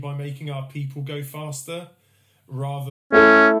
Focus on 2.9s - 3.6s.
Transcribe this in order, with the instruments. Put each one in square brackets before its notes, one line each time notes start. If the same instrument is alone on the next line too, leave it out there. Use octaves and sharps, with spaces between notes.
[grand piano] A3 E4 A4 [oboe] C#4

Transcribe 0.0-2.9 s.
by making our people go faster, rather